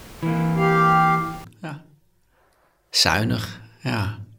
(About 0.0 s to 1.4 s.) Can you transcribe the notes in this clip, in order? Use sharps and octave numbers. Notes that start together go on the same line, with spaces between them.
E3 A#3
G4 F5